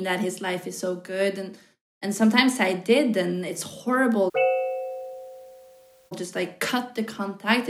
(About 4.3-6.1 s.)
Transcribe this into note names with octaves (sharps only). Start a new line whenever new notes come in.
A#4 C5 F#5 C#7 E7 F#7